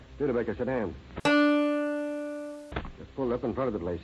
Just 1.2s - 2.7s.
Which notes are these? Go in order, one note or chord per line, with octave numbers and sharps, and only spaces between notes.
D4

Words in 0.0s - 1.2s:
Studebaker sedan.